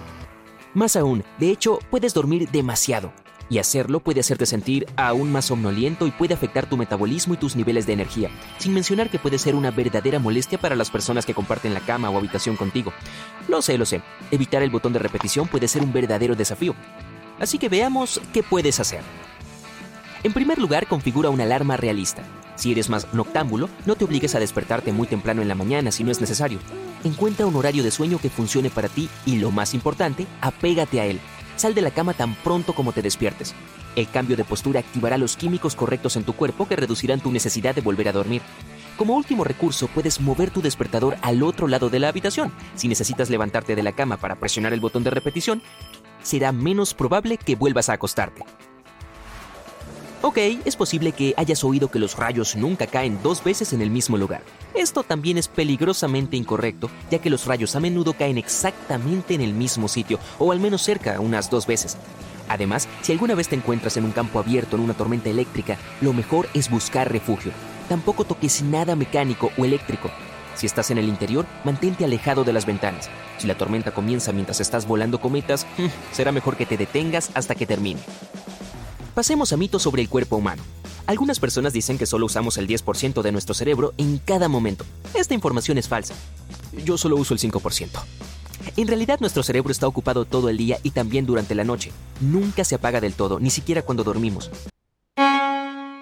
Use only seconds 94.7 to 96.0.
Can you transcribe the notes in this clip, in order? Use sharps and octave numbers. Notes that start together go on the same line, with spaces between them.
C#4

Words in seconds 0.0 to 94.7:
Más aún, de hecho, puedes dormir demasiado, y hacerlo puede hacerte sentir aún más somnoliento y puede afectar tu metabolismo y tus niveles de energía, sin mencionar que puede ser una verdadera molestia para las personas que comparten la cama o habitación contigo. Lo sé, lo sé, evitar el botón de repetición puede ser un verdadero desafío. Así que veamos qué puedes hacer. En primer lugar, configura una alarma realista. Si eres más noctámbulo, no te obligues a despertarte muy temprano en la mañana si no es necesario. Encuentra un horario de sueño que funcione para ti y lo más importante, apégate a él. Sal de la cama tan pronto como te despiertes. El cambio de postura activará los químicos correctos en tu cuerpo que reducirán tu necesidad de volver a dormir. Como último recurso, puedes mover tu despertador al otro lado de la habitación. Si necesitas levantarte de la cama para presionar el botón de repetición, será menos probable que vuelvas a acostarte. Ok, es posible que hayas oído que los rayos nunca caen dos veces en el mismo lugar. Esto también es peligrosamente incorrecto, ya que los rayos a menudo caen exactamente en el mismo sitio, o al menos cerca unas dos veces. Además, si alguna vez te encuentras en un campo abierto en una tormenta eléctrica, lo mejor es buscar refugio. Tampoco toques nada mecánico o eléctrico. Si estás en el interior, mantente alejado de las ventanas. Si la tormenta comienza mientras estás volando cometas, será mejor que te detengas hasta que termine. Pasemos a mitos sobre el cuerpo humano. Algunas personas dicen que solo usamos el 10% de nuestro cerebro en cada momento. Esta información es falsa. Yo solo uso el 5%. En realidad nuestro cerebro está ocupado todo el día y también durante la noche. Nunca se apaga del todo, ni siquiera cuando dormimos.